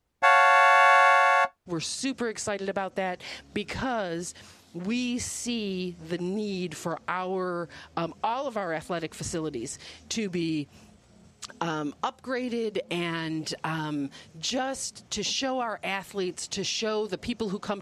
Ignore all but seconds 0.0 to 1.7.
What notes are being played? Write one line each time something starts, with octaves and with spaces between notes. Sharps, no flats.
C#5 F5 F#5 A5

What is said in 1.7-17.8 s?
We're super excited about that because we see the need for our um, all of our athletic facilities to be um, upgraded and um, just to show our athletes, to show the people who come